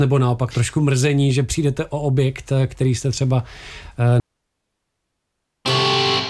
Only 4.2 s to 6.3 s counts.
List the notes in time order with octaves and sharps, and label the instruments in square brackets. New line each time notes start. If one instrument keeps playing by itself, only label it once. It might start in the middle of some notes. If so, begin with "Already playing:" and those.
[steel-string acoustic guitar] C3 G4 A4 [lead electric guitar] C4 F#4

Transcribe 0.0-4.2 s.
nebo naopak trošku mrzení, že přijdete o objekt, eh, který jste třeba eh,